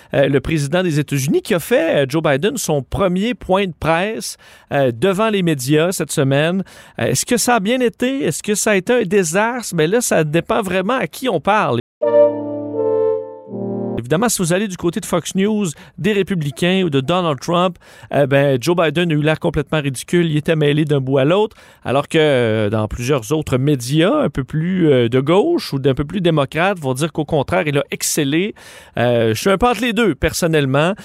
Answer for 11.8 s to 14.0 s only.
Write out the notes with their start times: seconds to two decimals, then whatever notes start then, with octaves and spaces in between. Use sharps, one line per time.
12.03 A2 A3 D4 A#4 D5
12.76 A4 C5
13.48 A#2 G3 C4